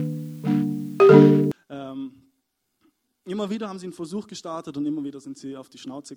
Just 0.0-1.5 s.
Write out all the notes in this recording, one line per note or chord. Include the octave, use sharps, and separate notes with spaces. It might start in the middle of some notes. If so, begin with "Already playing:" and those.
Already playing: D#3 A#3 D4
D3 G3 A#3 D4
G4
D3 G3 A#3 D4 A4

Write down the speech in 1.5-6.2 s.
Ähm, Immer wieder haben sie einen Versuch gestartet und immer wieder sind sie auf die Schnauze